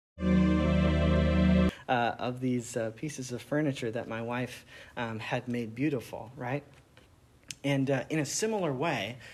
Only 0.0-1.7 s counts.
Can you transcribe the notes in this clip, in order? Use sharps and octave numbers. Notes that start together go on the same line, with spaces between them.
D#2 D#3 F#3 C5 D5
D5 E5
C5 D5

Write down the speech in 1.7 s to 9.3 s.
uh, of these uh, pieces of furniture that my wife um, had made beautiful, right? And uh, in a similar way,